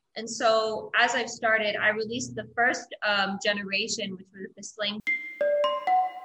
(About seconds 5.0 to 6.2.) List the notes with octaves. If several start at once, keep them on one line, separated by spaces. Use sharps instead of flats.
C7
D5
C6
F#5